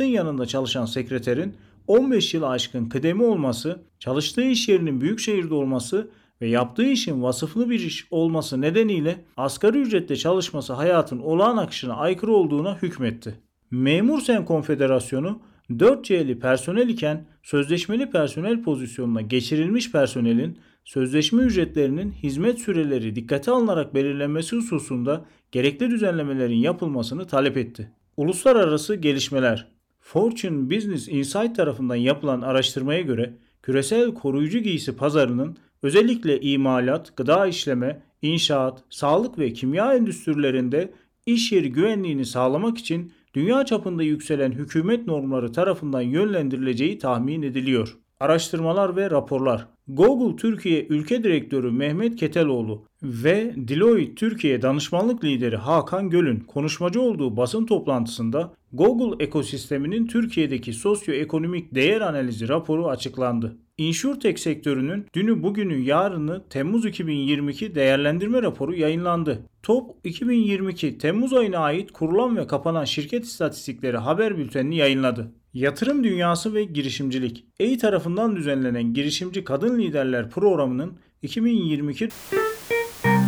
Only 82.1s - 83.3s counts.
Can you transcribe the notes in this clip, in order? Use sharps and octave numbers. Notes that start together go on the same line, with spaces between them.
G4
A4
A#4
C3 G3 A#4